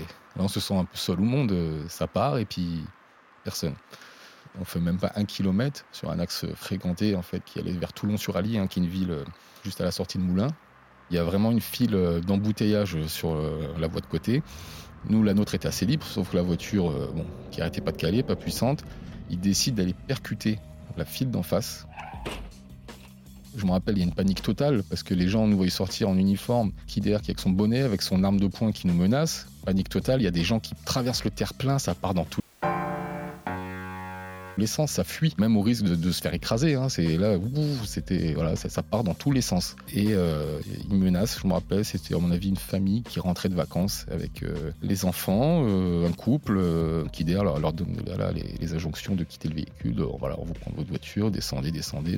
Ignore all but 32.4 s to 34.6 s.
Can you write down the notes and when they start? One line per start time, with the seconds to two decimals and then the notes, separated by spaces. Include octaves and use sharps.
32.62 D1 A#1 D3 F3 G5 C6
33.47 F#2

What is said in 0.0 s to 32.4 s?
on se sent un peu seul au monde, ça part et puis personne. On fait même pas un kilomètre sur un axe fréquenté en fait qui allait vers Toulon-sur-Allier, hein, qui est une ville juste à la sortie de Moulins. Il y a vraiment une file euh, d'embouteillage sur euh, la voie de côté. Nous, la nôtre était assez libre, sauf que la voiture, euh, bon, qui arrêtait pas de caler, pas puissante, il décide d'aller percuter la file d'en face. Je me rappelle, il y a une panique totale parce que les gens nous voyaient sortir en uniforme, qui derrière, qui avec son bonnet, avec son arme de poing qui nous menace. Panique totale, il y a des gens qui traversent le terre-plein, ça part dans tous